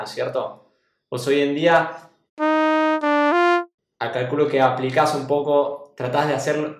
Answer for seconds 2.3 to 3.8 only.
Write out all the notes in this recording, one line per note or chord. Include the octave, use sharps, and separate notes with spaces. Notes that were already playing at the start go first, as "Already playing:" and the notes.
D#4
D4
F4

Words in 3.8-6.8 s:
calculo que aplicás un poco, tratás de hacer